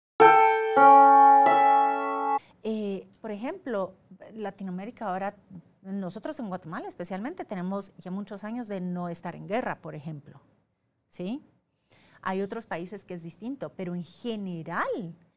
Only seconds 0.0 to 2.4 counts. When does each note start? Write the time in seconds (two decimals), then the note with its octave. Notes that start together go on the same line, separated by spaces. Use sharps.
0.20 A4 G5
0.76 C#4
1.46 E5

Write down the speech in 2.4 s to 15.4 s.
eh, por ejemplo, Latinoamérica ahora nosotros en Guatemala especialmente tenemos ya muchos años de no estar en guerra, por ejemplo. ¿Sí? Hay otros países que es distinto, pero en general,